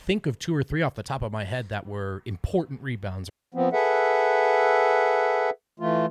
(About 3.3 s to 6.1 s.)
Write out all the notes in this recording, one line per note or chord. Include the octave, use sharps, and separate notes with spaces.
F3 B3 C4
G#4 A4 B4 E5 F#5
E3 A3 F4